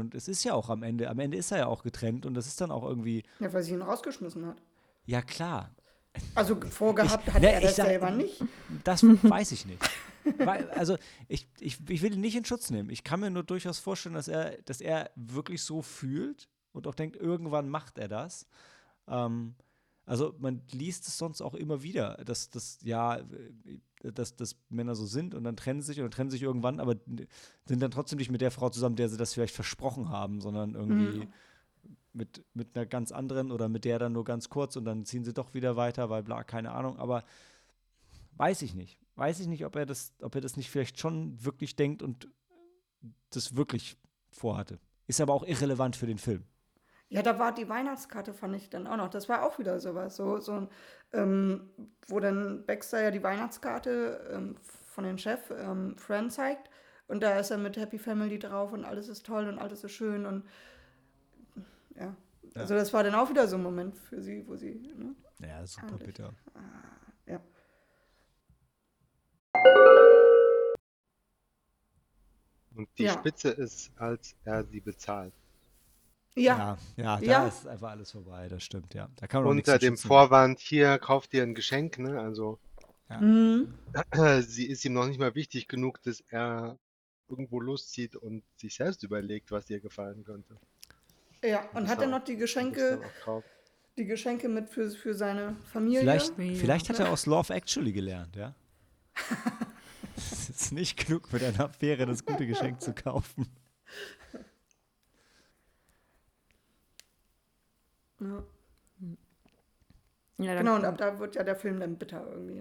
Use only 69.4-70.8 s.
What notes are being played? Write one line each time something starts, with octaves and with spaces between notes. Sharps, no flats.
F#5
C5
G#4
A#4
C#5